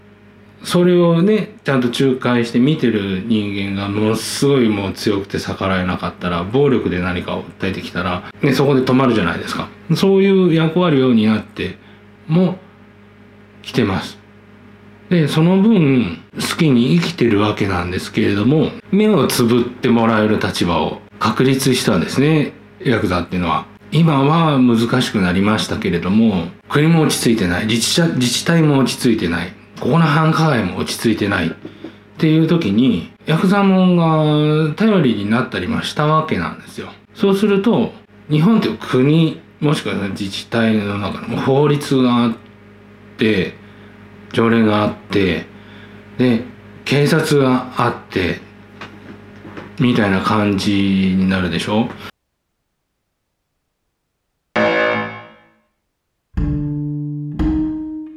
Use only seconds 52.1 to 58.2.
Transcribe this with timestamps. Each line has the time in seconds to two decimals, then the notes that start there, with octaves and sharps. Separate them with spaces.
54.56 A1
56.37 D3
57.39 D#4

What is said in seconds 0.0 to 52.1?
それをねちゃんと仲介して見てる人間がものすごいもう強くて逆らえなかったら暴力で何かを訴えてきたら、ね、そこで止まるじゃないですか。そういう役割を担っても来てます。でその分好きに生きてるわけなんですけれども目をつぶってもらえる立場を確立したんですね。ヤクザっていうのは。今は難しくなりましたけれども国も落ち着いてない。自治自治体も落ち着いてない。ここの繁華街も落ち着いてないっていう時にヤクザモンが頼りになったりもしたわけなんですよ。そうすると日本っていう国もしくは自治体の中の法律があって条例があってで警察があってみたいな感じになるでしょ。